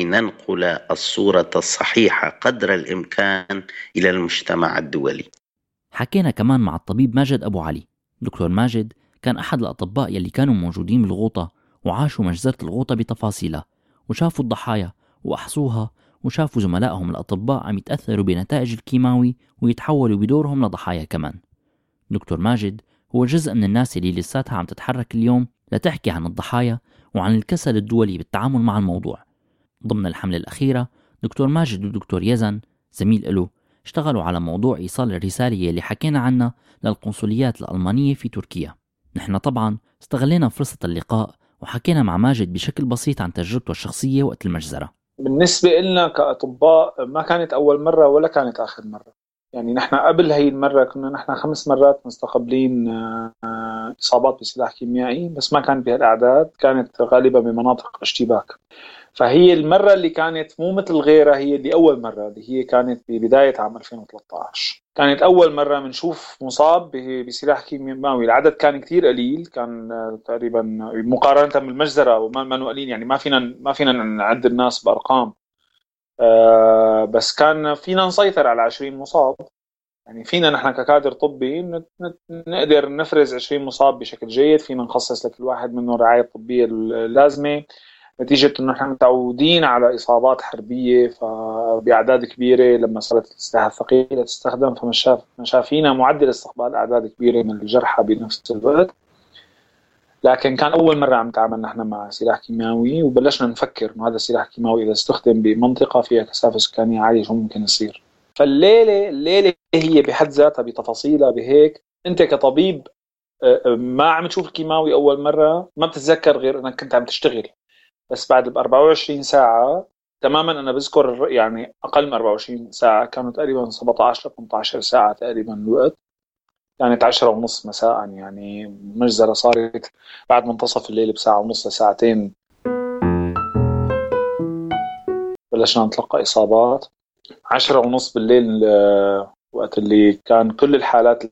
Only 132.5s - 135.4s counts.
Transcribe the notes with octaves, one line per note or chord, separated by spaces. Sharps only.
B3
F2
E6
E1
C5
B4
E3
F#5
F#4